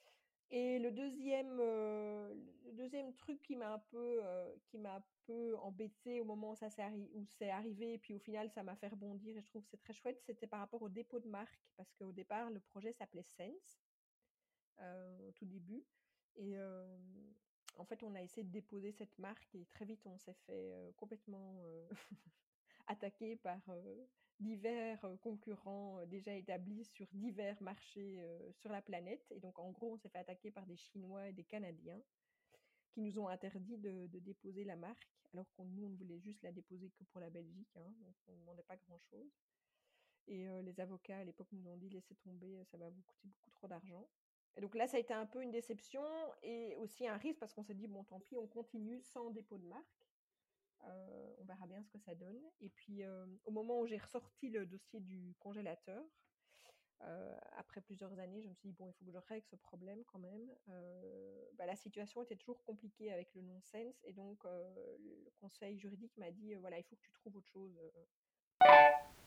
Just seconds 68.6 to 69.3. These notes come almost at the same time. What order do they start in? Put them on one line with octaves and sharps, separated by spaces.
F#5 D5 B5 A5